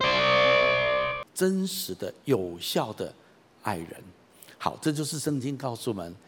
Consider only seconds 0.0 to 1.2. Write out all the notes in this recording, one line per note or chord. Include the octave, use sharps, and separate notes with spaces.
C5 D5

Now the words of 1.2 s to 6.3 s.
真实的、有效的爱人，好，这就是圣经告诉我们